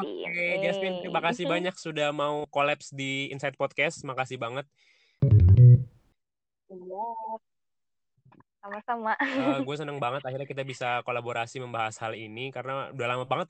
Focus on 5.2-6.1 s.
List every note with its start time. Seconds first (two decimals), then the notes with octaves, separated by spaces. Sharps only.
5.22 C#3
5.31 G#2
5.40 F2
5.49 G2
5.57 B2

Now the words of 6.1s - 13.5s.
Iya. Sama-sama. Uh, gue seneng banget akhirnya kita bisa kolaborasi membahas hal ini karena udah lama banget